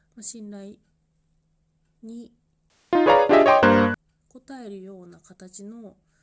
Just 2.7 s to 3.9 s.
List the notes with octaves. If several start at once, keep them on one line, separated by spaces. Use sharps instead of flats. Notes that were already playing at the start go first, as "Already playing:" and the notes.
D#4 F4
G#4 B4 C#5 D5 F5 A#5
D4 F4 G4 G#4 D#5 E5
C#5 D#5 G5 C6 D6
G2 A#3 A#4 C5 F#6 G#6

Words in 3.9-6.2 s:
応えるような形の